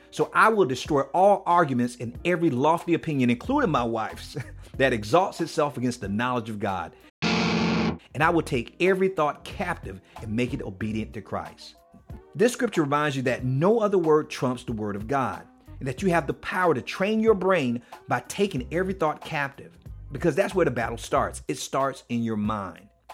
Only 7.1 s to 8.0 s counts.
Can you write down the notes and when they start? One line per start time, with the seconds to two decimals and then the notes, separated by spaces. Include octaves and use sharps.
7.23 E2 F3 A3 A#3